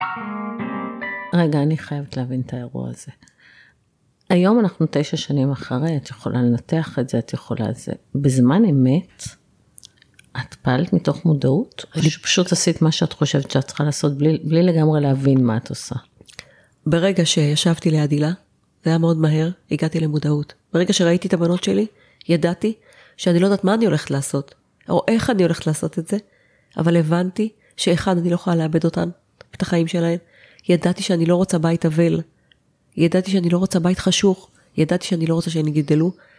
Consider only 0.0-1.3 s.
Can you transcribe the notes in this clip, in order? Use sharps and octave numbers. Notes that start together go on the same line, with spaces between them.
F#5 A#5 C#6 E6 F6
G#3 A#3
G3 G#3 A#3 C4 C#4
D5 B5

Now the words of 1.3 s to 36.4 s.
רגע, אני חייבת להבין את האירוע הזה. היום אנחנו תשע שנים אחרי, את יכולה לנתח את זה, את יכולה זה. בזמן אמת, את פעלת מתוך מודעות, או שפשוט עשית מה שאת חושבת שאת צריכה לעשות בלי, בלי לגמרי להבין מה את עושה? ברגע שישבתי ליד הילה, זה היה מאוד מהר, הגעתי למודעות. ברגע שראיתי את הבנות שלי, ידעתי שאני לא יודעת מה אני הולכת לעשות, או איך אני הולכת לעשות את זה, אבל הבנתי שאחד, אני לא יכולה לאבד אותן, את החיים שלהן. ידעתי שאני לא רוצה בית אבל, ידעתי שאני לא רוצה בית חשוך, ידעתי שאני לא רוצה שהן יגדלו